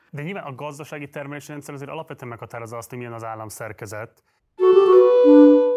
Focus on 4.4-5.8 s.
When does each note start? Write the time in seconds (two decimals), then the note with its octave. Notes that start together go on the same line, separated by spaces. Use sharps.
4.60 F#4 A4
4.74 G4
4.87 F#4
4.93 B4
5.25 D4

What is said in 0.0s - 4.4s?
De nyilván a gazdasági termelési rendszer azért alapvetően meghatározza azt, hogy milyen az államszerkezet,